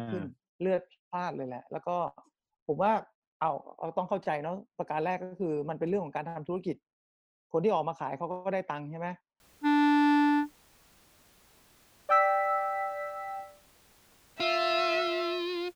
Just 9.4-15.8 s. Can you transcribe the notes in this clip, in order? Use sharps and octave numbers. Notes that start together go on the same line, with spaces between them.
D4
D5 G5 E6 B6
F4 E5